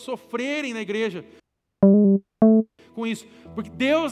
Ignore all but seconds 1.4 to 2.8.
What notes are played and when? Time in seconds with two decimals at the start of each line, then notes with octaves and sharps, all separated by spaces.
1.83 G3
1.94 G#3
2.05 G3
2.42 A3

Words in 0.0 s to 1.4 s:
sofrerem na igreja